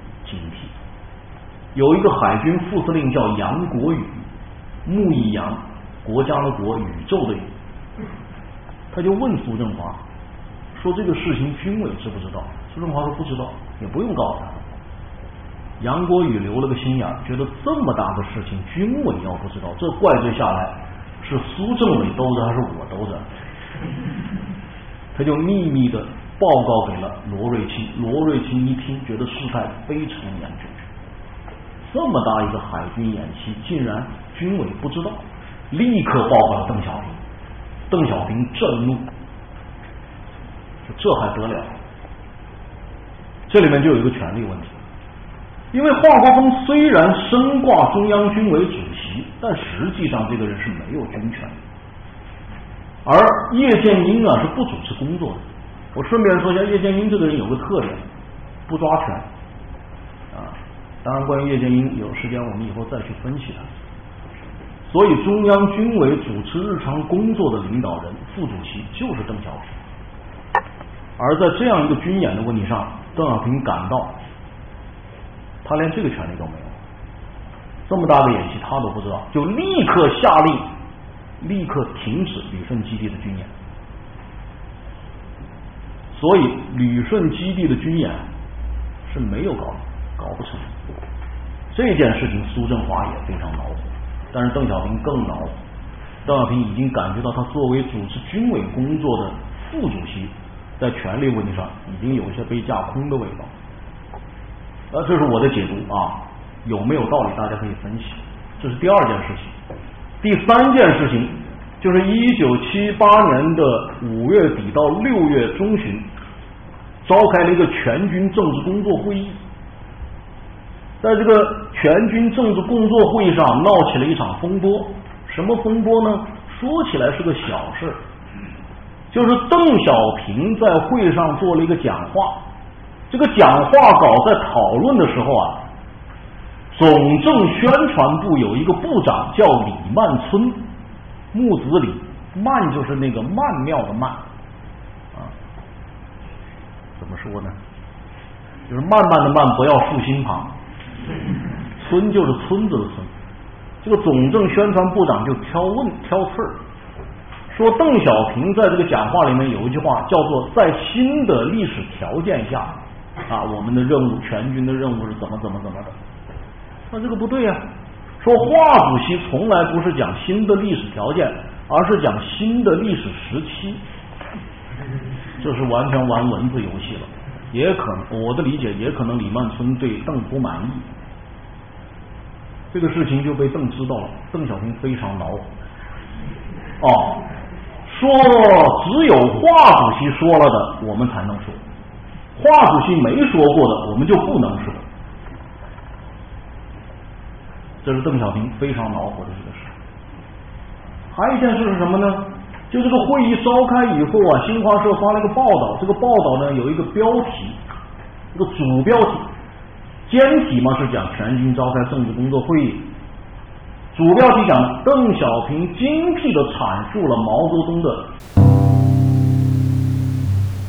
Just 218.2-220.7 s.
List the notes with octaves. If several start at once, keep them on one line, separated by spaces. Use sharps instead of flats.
G2 C3